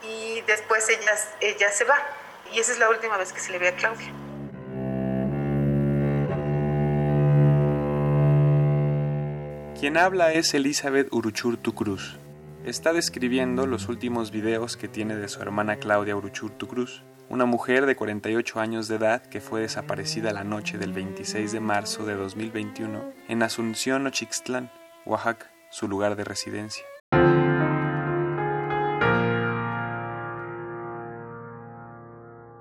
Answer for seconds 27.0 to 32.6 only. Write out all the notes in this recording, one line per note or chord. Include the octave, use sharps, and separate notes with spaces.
D#2 D3 F3 C4 F4
D#4
F4
G#4
G#4
A#2 F3 A#3 A#4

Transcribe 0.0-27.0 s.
Y después ella, ella se va. Y esa es la última vez que se le ve a Claudia. Quien habla es Elizabeth Uruchurtu Cruz está describiendo los últimos videos que tiene de su hermana Claudia Uruchurtu Cruz, una mujer de 48 años de edad que fue desaparecida la noche del 26 de marzo de 2021 en Asunción Ochixtlán, Oaxaca, su lugar de residencia.